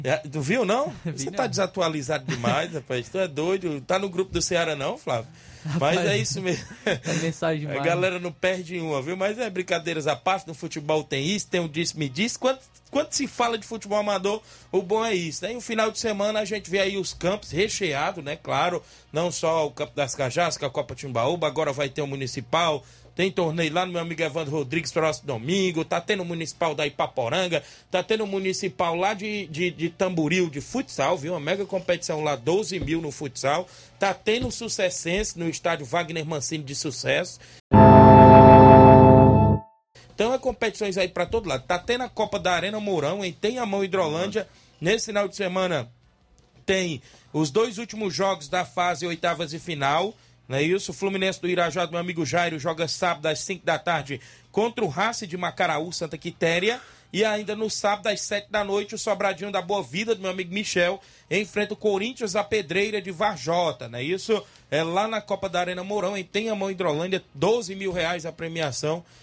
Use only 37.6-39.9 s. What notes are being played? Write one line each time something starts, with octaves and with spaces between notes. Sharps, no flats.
D2 G#2 C3 E5 A5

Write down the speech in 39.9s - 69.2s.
Então é competições aí pra todo lado. Tá tendo a Copa da Arena Mourão, em Tem a Mão Hidrolândia. Nesse final de semana tem os dois últimos jogos da fase oitavas de final. Não é isso? O Fluminense do Irajá, do meu amigo Jairo, joga sábado às 5 da tarde contra o Race de Macaraú, Santa Quitéria. E ainda no sábado às 7 da noite, o Sobradinho da Boa Vida, do meu amigo Michel, enfrenta o Corinthians, a Pedreira de Varjota, não é isso? É lá na Copa da Arena Mourão, em Tenhamão, Hidrolândia, 12 mil reais a premiação.